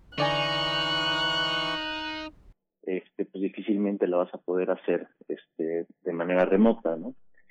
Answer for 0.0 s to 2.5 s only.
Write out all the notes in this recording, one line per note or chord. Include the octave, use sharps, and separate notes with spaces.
D3 E3 D#4 D5 G#5 C#6 F#6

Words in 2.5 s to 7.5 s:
este, pues difícilmente lo vas a poder hacer este, de manera remota, ¿no?